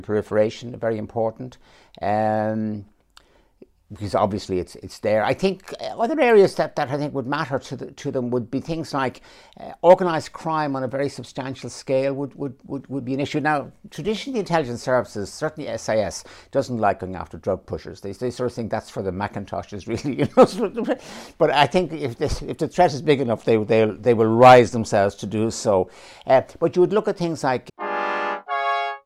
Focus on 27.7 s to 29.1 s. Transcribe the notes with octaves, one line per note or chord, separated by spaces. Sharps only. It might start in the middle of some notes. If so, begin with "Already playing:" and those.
G3 G#3 B3 D4 F4 G#4
G#4 C#5 F5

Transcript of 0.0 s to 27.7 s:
proliferation are very important. Um, because obviously it's it's there. I think uh, other areas that, that I think would matter to the, to them would be things like uh, organised crime on a very substantial scale would, would, would, would be an issue. Now, traditionally, intelligence services, certainly SIS, doesn't like going after drug pushers. They, they sort of think that's for the Macintoshes, really. You know? but I think if this, if the threat is big enough, they they they will rise themselves to do so. Uh, but you would look at things like